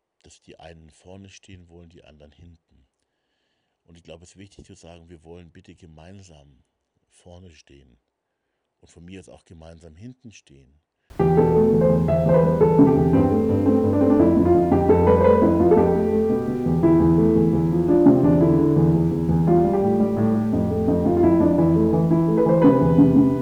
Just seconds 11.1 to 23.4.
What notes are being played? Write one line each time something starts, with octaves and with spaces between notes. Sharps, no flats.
E2 G4
B2 A4
A3
E2
C5
E2
E2 E5
E2 C5
B4
G3
E2 A4
C3
G4
E2
G2 C4
A3
G2
A3 C4
G2
D4
A3 C4
D4
F2 E4
F2 E4
F4
F2
F2 G4
F2 A4
G3 B4
C5
A3 B4
F2 E4
F2 F4
A4
F2 G4
A3
A3
B2
B2
E2
E2 E4
E2
A3
E2
E2
F3
F3 D4
C3 C4
E2 D4
D3 E4
D3
E2
E2
E2
E2
G3 F4
G3
G4
A2
G3
A2
A2
F2
A3
F2
F2 F4
F4
F2 E4
F2 D4
E3 E4
A3
E3
E3 E4
A3
B4
E3 C5
C3 B4
E2
C3
C3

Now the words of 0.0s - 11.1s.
dass die einen vorne stehen wollen, die anderen hinten. Und ich glaube, es ist wichtig zu sagen, wir wollen bitte gemeinsam vorne stehen und von mir aus auch gemeinsam hinten stehen